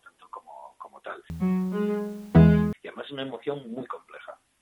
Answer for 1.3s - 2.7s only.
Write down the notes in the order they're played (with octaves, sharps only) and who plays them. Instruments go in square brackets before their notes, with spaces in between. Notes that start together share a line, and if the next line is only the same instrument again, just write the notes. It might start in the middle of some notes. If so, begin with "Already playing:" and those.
Already playing: [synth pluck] E2
[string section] F#3
G#3
[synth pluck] E2 E3 B3 E4 [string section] G#3